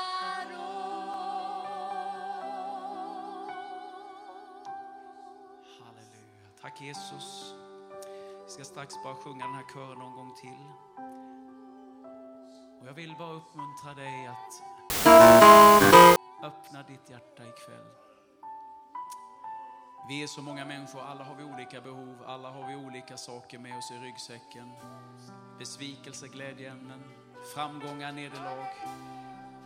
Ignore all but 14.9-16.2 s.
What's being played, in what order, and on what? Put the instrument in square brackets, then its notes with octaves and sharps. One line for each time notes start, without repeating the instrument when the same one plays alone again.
[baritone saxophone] A#3 [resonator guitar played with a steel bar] E4
[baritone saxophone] A#2
[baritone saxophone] G#3 [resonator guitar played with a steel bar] E4 [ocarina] C6
[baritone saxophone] G2 [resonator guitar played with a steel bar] A#2 C#3
[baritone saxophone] F3 [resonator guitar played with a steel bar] G#4 A#4 C5 [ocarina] B5